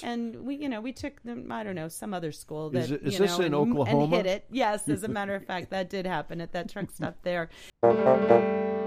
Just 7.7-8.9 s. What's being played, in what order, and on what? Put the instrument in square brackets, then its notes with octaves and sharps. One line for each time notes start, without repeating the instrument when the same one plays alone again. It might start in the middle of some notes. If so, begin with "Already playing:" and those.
[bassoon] A#2 [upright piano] G3
[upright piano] A3
G3
[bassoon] C3 [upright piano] A3
[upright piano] G3
A3
[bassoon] A#2 [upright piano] G3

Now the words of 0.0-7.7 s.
And, and we, you know, we took them, I don't know, some other school that, Is it- is you this know, in and, Oklahoma? and hit it. Yes, as a matter of fact, that did happen at that truck stop there.